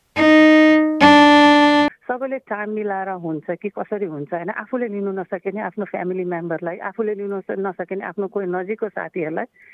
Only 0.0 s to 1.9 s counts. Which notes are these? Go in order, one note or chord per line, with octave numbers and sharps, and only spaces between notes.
D#4
D4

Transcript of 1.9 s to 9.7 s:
सबैले टाइम मिलाएर हुन्छ कि कसरी हुन्छ होइन? आफूले लिनु नसके नि आफ्नो फ्यामिली मेम्बरलाई आफूले लिनु नसके नि आफ्नो कोही नजिकको साथीहरूलाई